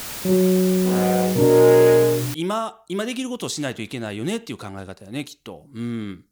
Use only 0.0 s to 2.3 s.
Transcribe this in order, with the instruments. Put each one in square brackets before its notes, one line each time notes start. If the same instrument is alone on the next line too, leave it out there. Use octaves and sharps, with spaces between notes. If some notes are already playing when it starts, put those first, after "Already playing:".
[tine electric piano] F#3
[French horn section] G#2 B3
[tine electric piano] B2 D4 [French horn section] F#3 G#3 A#4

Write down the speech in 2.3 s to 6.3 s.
今、今できることをしないといけないよねっていう考え方やね、きっと。うん。